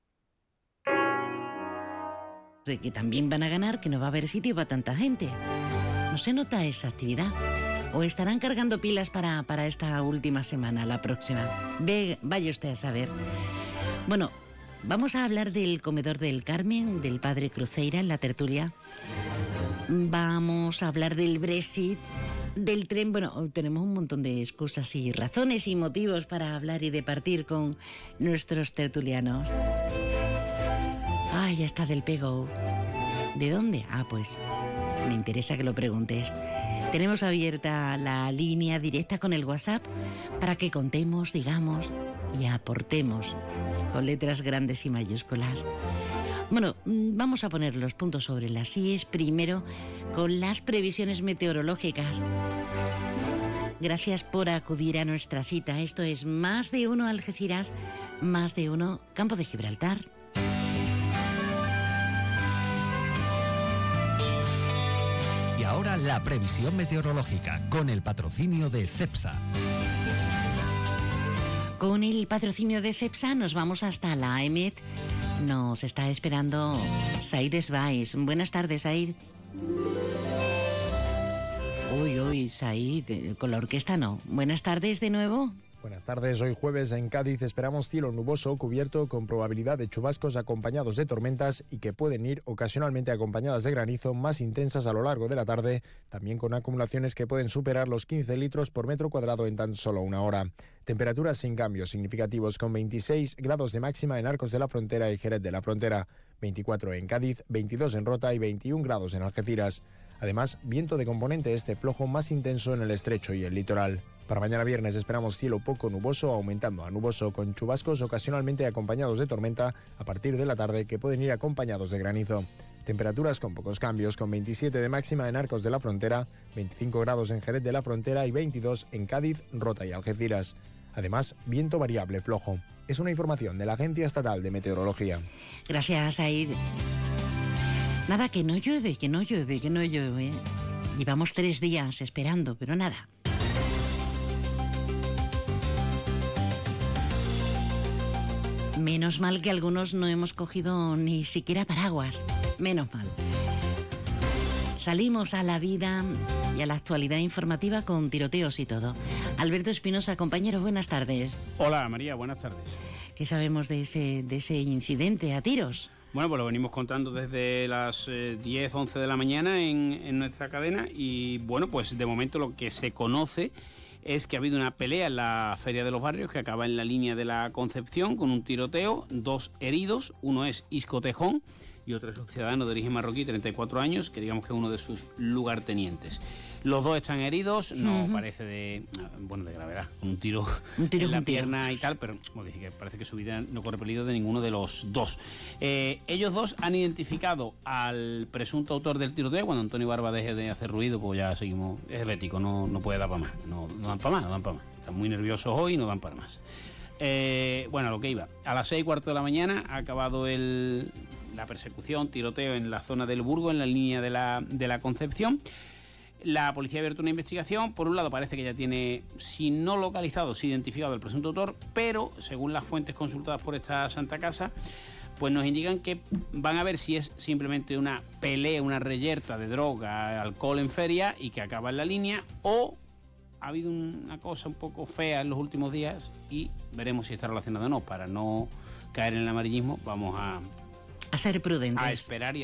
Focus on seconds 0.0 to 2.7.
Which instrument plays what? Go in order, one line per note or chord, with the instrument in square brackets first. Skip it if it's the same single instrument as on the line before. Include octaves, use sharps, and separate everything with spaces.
[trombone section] G2 B2 [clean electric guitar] C#4 [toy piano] E4 G4 C#5
[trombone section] F#2 D#4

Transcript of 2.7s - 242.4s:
de que también van a ganar que no va a haber sitio para tanta gente? ¿No se nota esa actividad? ¿O estarán cargando pilas para, para esta última semana, la próxima? Ve, vaya usted a saber. Bueno, vamos a hablar del comedor del Carmen, del padre Cruceira en la tertulia. Vamos a hablar del Brexit, del tren. Bueno, tenemos un montón de excusas y razones y motivos para hablar y departir con nuestros tertulianos. Ay, ya está del pego. ¿De dónde? Ah, pues me interesa que lo preguntes. Tenemos abierta la línea directa con el WhatsApp para que contemos, digamos y aportemos con letras grandes y mayúsculas. Bueno, mm, vamos a poner los puntos sobre las IES primero con las previsiones meteorológicas. Gracias por acudir a nuestra cita. Esto es Más de Uno Algeciras, Más de Uno Campo de Gibraltar. Y ahora la previsión meteorológica con el patrocinio de CEPSA. Con el patrocinio de CEPSA nos vamos hasta la EMET. Nos está esperando Said Esbais. Buenas tardes, Said. Uy, uy, Said, con la orquesta no. Buenas tardes de nuevo. Buenas tardes, hoy jueves en Cádiz esperamos cielo nuboso cubierto con probabilidad de chubascos acompañados de tormentas y que pueden ir ocasionalmente acompañadas de granizo más intensas a lo largo de la tarde, también con acumulaciones que pueden superar los 15 litros por metro cuadrado en tan solo una hora. Temperaturas sin cambios significativos con 26 grados de máxima en Arcos de la Frontera y Jerez de la Frontera, 24 en Cádiz, 22 en Rota y 21 grados en Algeciras. Además, viento de componente este flojo más intenso en el estrecho y el litoral. Para mañana viernes esperamos cielo poco nuboso, aumentando a nuboso con chubascos ocasionalmente acompañados de tormenta a partir de la tarde que pueden ir acompañados de granizo. Temperaturas con pocos cambios, con 27 de máxima en Arcos de la Frontera, 25 grados en Jerez de la Frontera y 22 en Cádiz, Rota y Algeciras. Además, viento variable flojo. Es una información de la Agencia Estatal de Meteorología. Gracias, Aid. Nada, que no llueve, que no llueve, que no llueve. Llevamos tres días esperando, pero nada. Menos mal que algunos no hemos cogido ni siquiera paraguas. Menos mal. Salimos a la vida y a la actualidad informativa con tiroteos y todo. Alberto Espinosa, compañero, buenas tardes. Hola María, buenas tardes. ¿Qué sabemos de ese, de ese incidente a tiros? Bueno, pues lo venimos contando desde las eh, 10, 11 de la mañana en, en nuestra cadena y bueno, pues de momento lo que se conoce es que ha habido una pelea en la Feria de los Barrios que acaba en la línea de la Concepción con un tiroteo, dos heridos, uno es Isco Tejón, y otro es un ciudadano de origen marroquí, 34 años, que digamos que es uno de sus lugartenientes. Los dos están heridos, no parece de bueno de gravedad, con un tiro, en la pierna y tal, pero que parece que su vida no corre peligro de ninguno de los dos. Eh, ellos dos han identificado al presunto autor del tiroteo. Cuando Antonio Barba deje de hacer ruido, pues ya seguimos. Es bético, no, no puede dar para más. No, no dan para más, no dan para más. Están muy nerviosos hoy y no dan para más. Eh, bueno, a lo que iba. A las seis y cuarto de la mañana ha acabado el, la persecución, tiroteo en la zona del Burgo, en la línea de la, de la Concepción. La policía ha abierto una investigación. Por un lado, parece que ya tiene, si no localizado, si identificado el presunto autor, pero según las fuentes consultadas por esta Santa Casa, pues nos indican que van a ver si es simplemente una pelea, una reyerta de droga, alcohol en feria y que acaba en la línea, o ha habido una cosa un poco fea en los últimos días y veremos si está relacionado o no. Para no caer en el amarillismo, vamos a, a ser prudentes. A esperar y